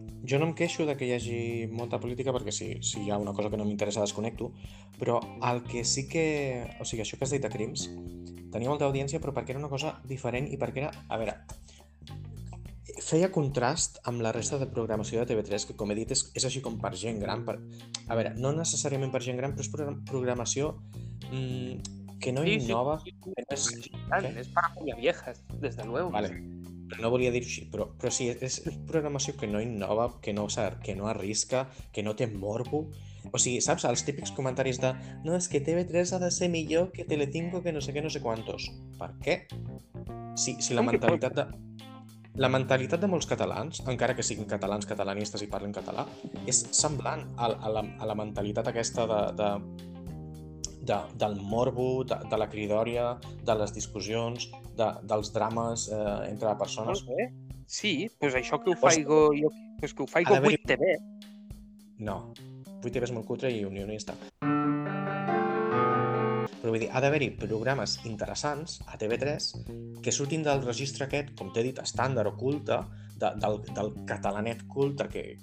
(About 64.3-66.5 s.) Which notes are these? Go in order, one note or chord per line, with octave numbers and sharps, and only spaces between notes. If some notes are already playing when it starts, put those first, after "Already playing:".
D3
D3
G3
G3
A3 F4 G4
A3
B2
B2
A3